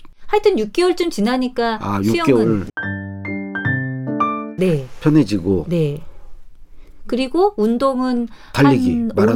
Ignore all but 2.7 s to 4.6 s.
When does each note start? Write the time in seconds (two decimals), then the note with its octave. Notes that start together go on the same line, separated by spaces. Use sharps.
2.77 G6
2.83 G2 A6
3.25 G3 D4 C7
3.55 G6
3.65 C3 A6
4.07 A3 D4
4.20 D6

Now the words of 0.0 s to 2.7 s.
하여튼 6개월쯤 지나니까 아, 수영은 6개월.